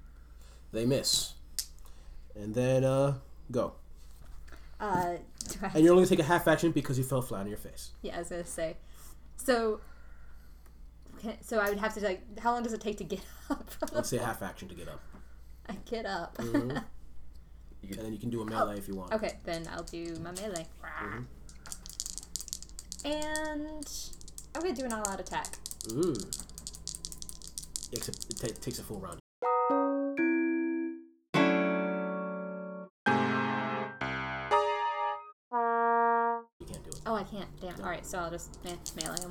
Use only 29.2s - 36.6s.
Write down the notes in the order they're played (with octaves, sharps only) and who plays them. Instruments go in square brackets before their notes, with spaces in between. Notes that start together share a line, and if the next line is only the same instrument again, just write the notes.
[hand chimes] B4 F#5 A#5 D#6
C#4 C#5
C4 E4 G#6 D7
[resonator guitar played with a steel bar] F#3 A3 C#4 D4 E4
[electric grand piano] G#2 C3 A3 G#5 G6
C2
G#4 D5 A#5 D#6
[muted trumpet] A#3